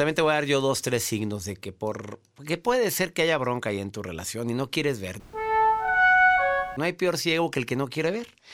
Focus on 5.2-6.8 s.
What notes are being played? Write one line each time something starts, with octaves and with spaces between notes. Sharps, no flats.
A4
F#5
C#5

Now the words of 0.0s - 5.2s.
También te voy a dar yo dos, tres signos de que por que puede ser que haya bronca ahí en tu relación y no quieres ver.